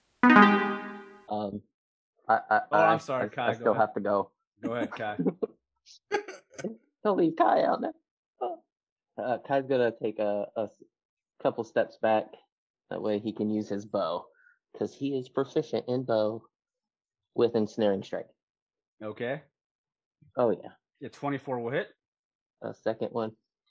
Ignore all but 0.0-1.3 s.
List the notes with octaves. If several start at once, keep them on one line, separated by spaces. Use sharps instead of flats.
B3
D#4
G#3
G4